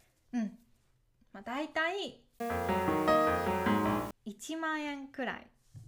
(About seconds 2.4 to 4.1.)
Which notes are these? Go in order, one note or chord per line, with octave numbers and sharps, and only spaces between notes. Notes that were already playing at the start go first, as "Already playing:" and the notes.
Already playing: A#3
F2
F#3
D#3
A#3 D#5
F2
F#3
G#2
A#1